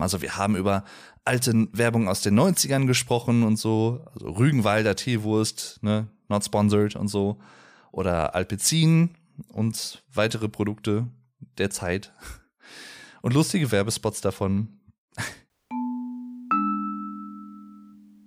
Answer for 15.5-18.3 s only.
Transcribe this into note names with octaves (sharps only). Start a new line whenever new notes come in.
B3 A5
G#3 D4 E6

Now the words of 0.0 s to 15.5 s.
Also wir haben über alte Werbung aus den 90ern gesprochen und so, also Rügenwalder Teewurst, ne, not sponsored und so, oder Alpezin und weitere Produkte der Zeit und lustige Werbespots davon.